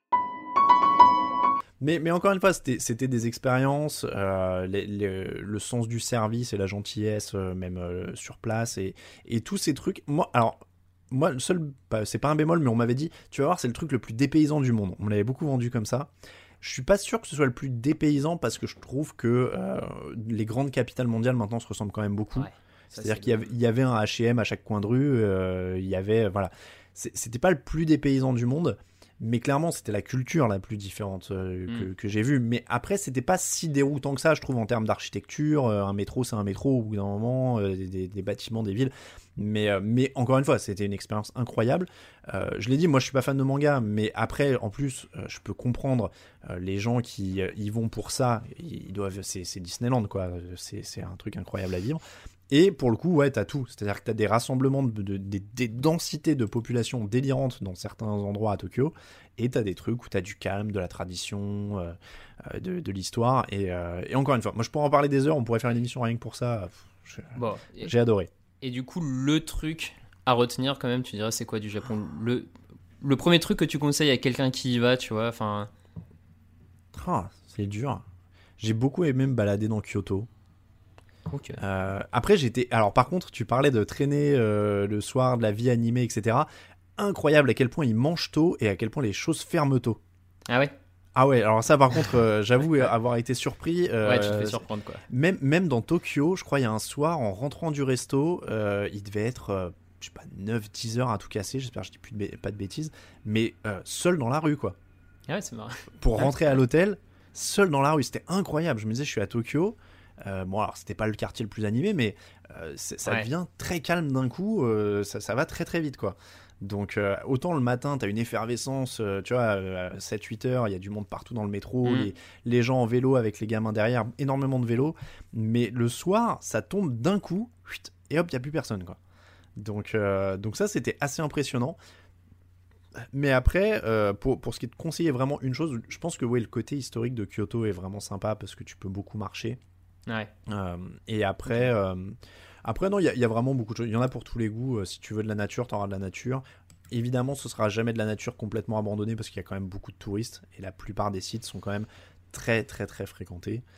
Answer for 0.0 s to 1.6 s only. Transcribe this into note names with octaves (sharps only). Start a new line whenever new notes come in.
B5
C#6
B5
C#6
B5
C#6